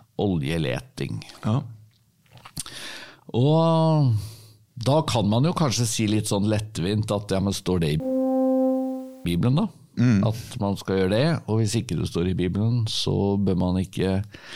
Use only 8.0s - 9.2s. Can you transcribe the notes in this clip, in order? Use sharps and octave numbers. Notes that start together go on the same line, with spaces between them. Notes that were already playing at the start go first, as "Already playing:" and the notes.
Already playing: C4